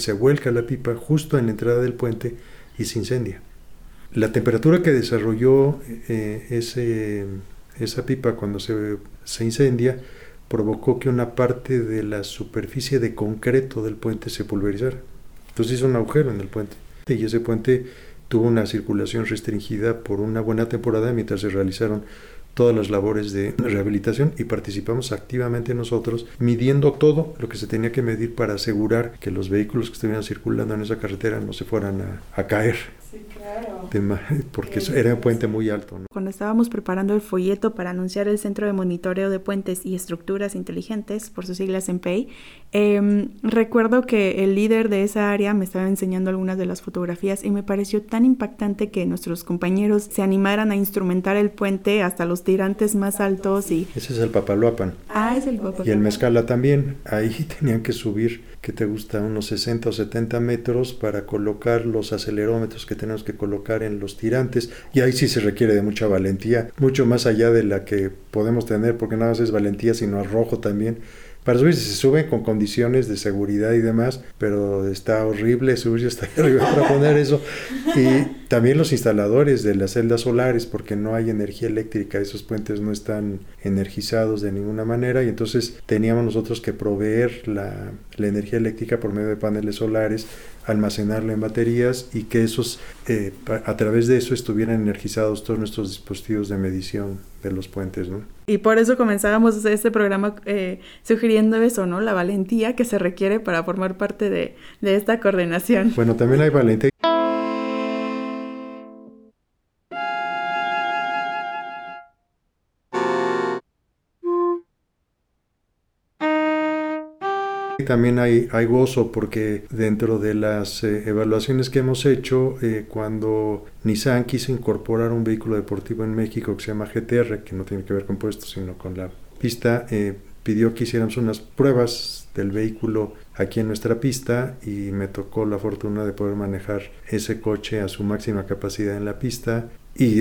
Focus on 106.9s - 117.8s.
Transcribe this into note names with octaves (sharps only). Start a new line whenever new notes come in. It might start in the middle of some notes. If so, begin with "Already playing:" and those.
A3 C4 E4 C5
F5 G#5
C3 F3 A#3 F#4 A#4 A5
F4
D#4
G4